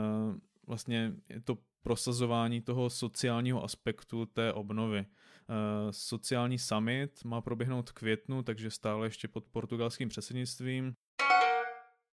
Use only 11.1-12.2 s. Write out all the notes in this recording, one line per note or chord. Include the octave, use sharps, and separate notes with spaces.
C#4
F#5
A#3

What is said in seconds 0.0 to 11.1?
vlastně je to prosazování toho sociálního aspektu té obnovy. Sociální summit má proběhnout v květnu, takže stále ještě pod portugalským předsednictvím.